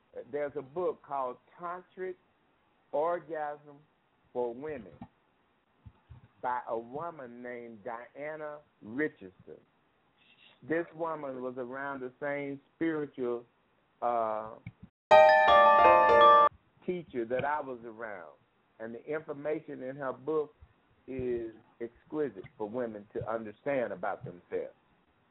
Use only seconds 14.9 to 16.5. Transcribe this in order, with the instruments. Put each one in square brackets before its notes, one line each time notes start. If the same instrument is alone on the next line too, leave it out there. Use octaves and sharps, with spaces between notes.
[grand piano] D#5 G5 [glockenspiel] A5
[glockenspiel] A6
[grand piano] D5 F5 [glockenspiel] D6
[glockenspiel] A5
[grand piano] F5
[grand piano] C5 D#5 [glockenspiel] A5
[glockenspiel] A6
[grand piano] A#4 D5
[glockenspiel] D6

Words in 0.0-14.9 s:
There's a book called Tantric Orgasm for Women by a woman named Diana Richardson. This woman was around the same spiritual uh,